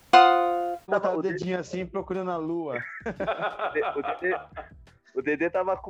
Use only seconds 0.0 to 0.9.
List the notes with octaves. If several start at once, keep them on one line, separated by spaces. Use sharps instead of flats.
F4 C5 F#5 D#6